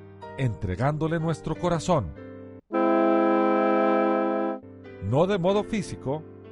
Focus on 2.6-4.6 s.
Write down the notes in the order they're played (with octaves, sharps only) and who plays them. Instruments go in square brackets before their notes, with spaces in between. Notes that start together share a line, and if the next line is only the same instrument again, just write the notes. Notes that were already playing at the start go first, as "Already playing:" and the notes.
[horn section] G#3 C4 E4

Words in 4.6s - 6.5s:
no de modo físico,